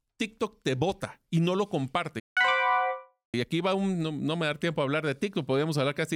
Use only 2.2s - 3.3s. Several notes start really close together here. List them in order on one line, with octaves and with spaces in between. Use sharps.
F#5 B5 C5 D6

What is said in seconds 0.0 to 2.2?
TikTok te vota y no lo comparte.